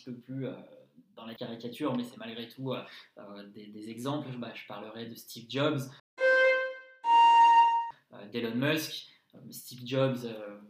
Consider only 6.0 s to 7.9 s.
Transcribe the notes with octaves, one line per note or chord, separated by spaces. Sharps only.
C5
A#5